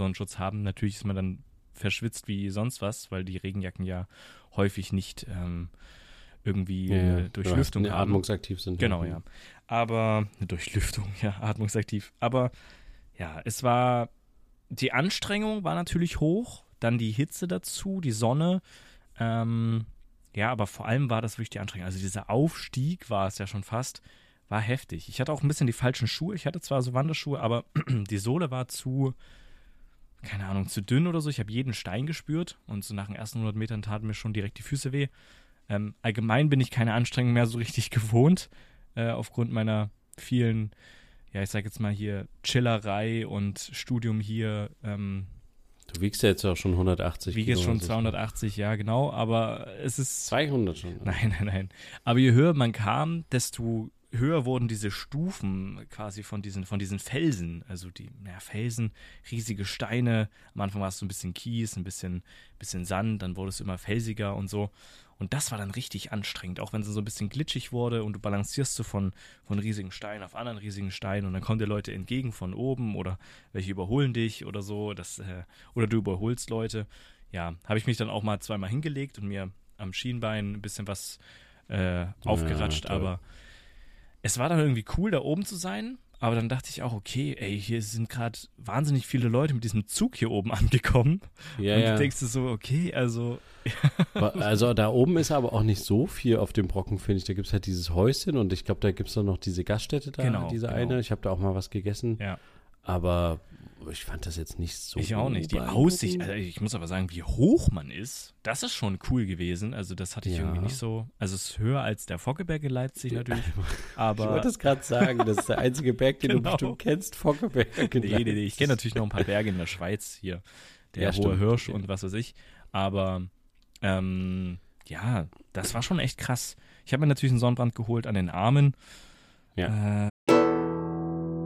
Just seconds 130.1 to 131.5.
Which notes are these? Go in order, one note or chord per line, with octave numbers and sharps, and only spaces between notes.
E2 B2 B3 E4 A4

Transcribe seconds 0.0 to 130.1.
Sonnenschutz haben. Natürlich ist man dann verschwitzt wie sonst was, weil die Regenjacken ja häufig nicht ähm, irgendwie ja, ja. durch Lüftung haben. atmungsaktiv sind. Genau, ja. Aber durch Lüftung, ja, atmungsaktiv. Aber ja, es war die Anstrengung war natürlich hoch, dann die Hitze dazu, die Sonne. Ähm, ja, aber vor allem war das wirklich die Anstrengung. Also dieser Aufstieg war es ja schon fast, war heftig. Ich hatte auch ein bisschen die falschen Schuhe. Ich hatte zwar so Wanderschuhe, aber die Sohle war zu, keine Ahnung, zu dünn oder so. Ich habe jeden Stein gespürt und so nach den ersten 100 Metern taten mir schon direkt die Füße weh. Ähm, allgemein bin ich keine Anstrengung mehr so richtig gewohnt, äh, aufgrund meiner vielen, ja, ich sag jetzt mal hier, Chillerei und Studium hier. Ähm, du wiegst ja jetzt auch schon 180. Wiege jetzt schon 280, ja, genau, aber es ist. 200 schon. Nein, nein, nein. Aber je höher man kam, desto höher wurden diese Stufen quasi von diesen, von diesen Felsen, also die ja, Felsen, riesige Steine. Am Anfang war es so ein bisschen Kies, ein bisschen, bisschen Sand, dann wurde es immer felsiger und so. Und das war dann richtig anstrengend, auch wenn es so ein bisschen glitschig wurde und du balancierst so von, von riesigen Steinen auf anderen riesigen Steinen und dann kommen dir Leute entgegen von oben oder welche überholen dich oder so, das, äh, oder du überholst Leute. Ja, habe ich mich dann auch mal zweimal hingelegt und mir am Schienbein ein bisschen was äh, aufgeratscht, ja, aber es war dann irgendwie cool, da oben zu sein. Aber dann dachte ich auch, okay, ey, hier sind gerade wahnsinnig viele Leute mit diesem Zug hier oben angekommen. Ja, und ja. denkst du so, okay, also. also da oben ist aber auch nicht so viel auf dem Brocken, finde ich. Da gibt's halt dieses Häuschen und ich glaube, da gibt's dann noch diese Gaststätte da, genau, diese genau. eine. Ich habe da auch mal was gegessen. Ja. Aber ich fand das jetzt nicht so. Ich auch nicht. Die Aussicht, also ich muss aber sagen, wie hoch man ist, das ist schon cool gewesen. Also das hatte ich ja. irgendwie nicht so. Also es ist höher als der Fockeberg in Leipzig natürlich. Aber ich wollte es gerade sagen, das ist der einzige Berg, den genau. du bestimmt kennst, Fockeberg. Nee, nee, nee. Ich kenne natürlich noch ein paar Berge in der Schweiz hier. Der ja, hohe. Hirsch und was weiß ich. Aber ähm, ja, das war schon echt krass. Ich habe mir natürlich einen Sonnenbrand geholt an den Armen. Ja.